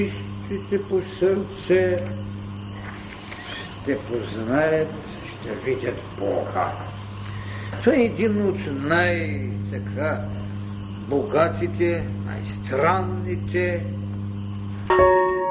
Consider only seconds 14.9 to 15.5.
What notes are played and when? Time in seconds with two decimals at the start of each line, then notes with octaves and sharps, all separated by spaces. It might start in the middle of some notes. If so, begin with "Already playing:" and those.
Already playing: F#4 A#5
14.99 C#5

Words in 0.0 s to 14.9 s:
чистите по сърце ще познаят, ще видят Бога. Това е един от най-така богатите, най-странните